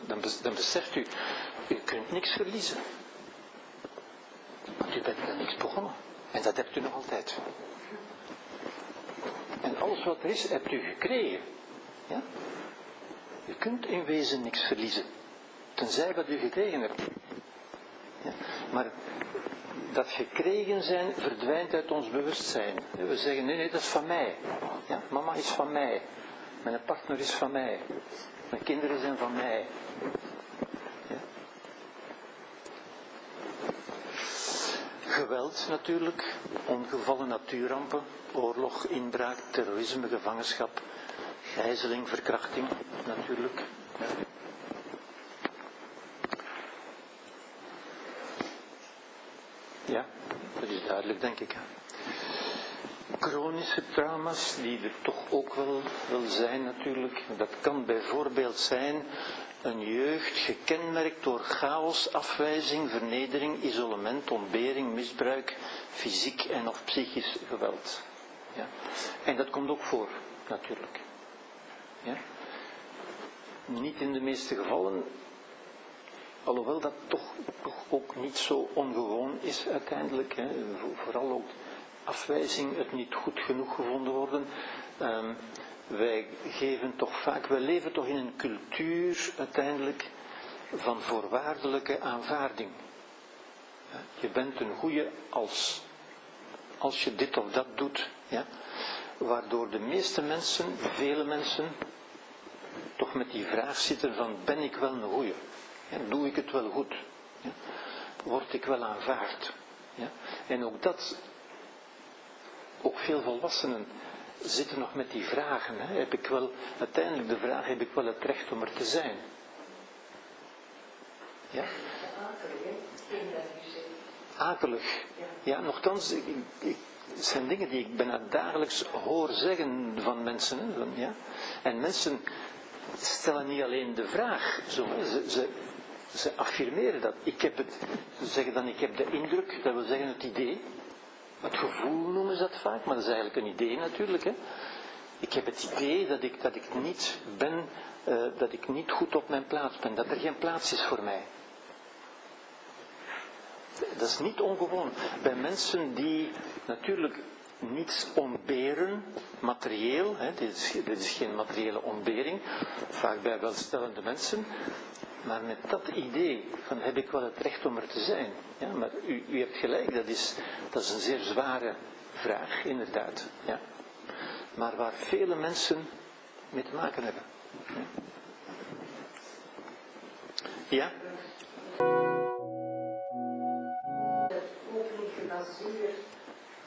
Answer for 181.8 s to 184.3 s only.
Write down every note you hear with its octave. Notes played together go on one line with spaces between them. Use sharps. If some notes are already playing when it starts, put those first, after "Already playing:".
Already playing: C#3 E3 B3 F#4 B4
B2 B3 E4 C#5 F#5
B2 B3 E4 C#5 F#5
E2 C#3 A3 C#5 F#5